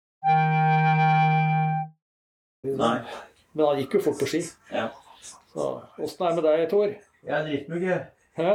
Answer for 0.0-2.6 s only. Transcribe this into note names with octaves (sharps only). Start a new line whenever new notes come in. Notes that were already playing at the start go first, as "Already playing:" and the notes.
D#3 G5